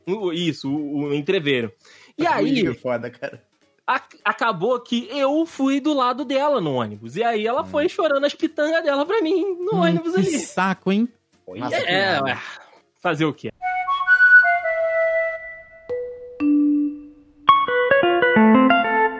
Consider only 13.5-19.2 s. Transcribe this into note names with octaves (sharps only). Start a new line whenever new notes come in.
F#5
C#6
F#6
F5
E5
B4
D4
C#6
B4
C#5
F4
B4
A3
C4
F5
A4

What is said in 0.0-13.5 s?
O- Isso, o, o entreveiro. E aí, Muito foda, cara. Acabou que eu fui do lado dela no ônibus. E aí ela foi chorando as pitangas dela pra mim no Hum, ônibus que ali. saco, hein? Nossa, que É, ué, fazer o quê?